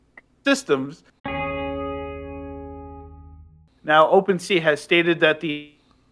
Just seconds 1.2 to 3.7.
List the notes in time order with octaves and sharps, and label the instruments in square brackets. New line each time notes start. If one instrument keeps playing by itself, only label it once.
[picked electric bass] F#1 D#2 [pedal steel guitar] C#4 G#4